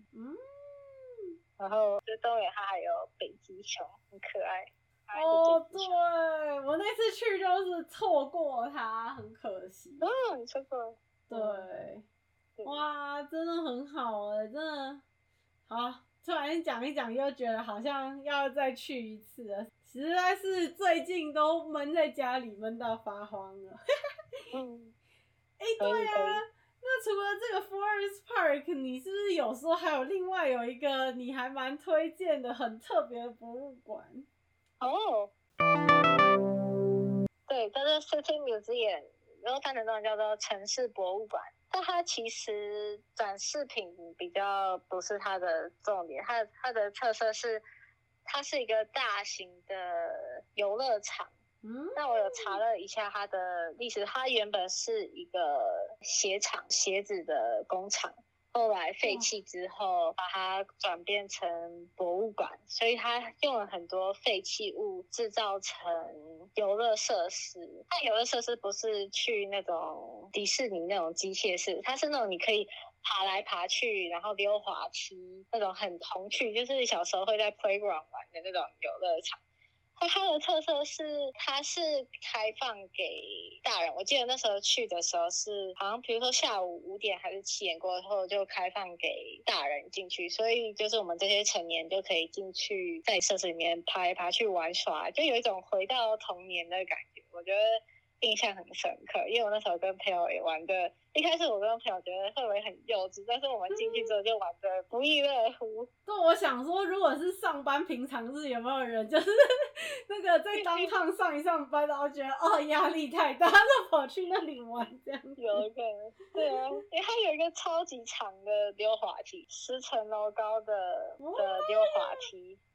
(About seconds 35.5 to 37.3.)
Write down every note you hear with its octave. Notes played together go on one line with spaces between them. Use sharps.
E3 D5
D4
C3 D5
C3 E5
G3 D5